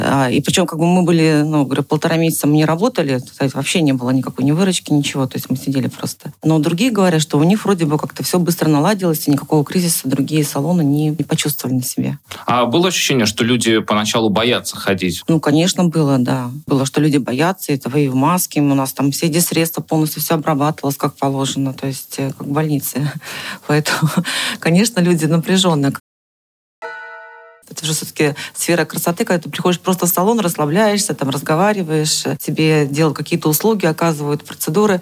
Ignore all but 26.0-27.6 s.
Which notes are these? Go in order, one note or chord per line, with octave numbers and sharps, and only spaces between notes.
A#4 E5 A5 F#6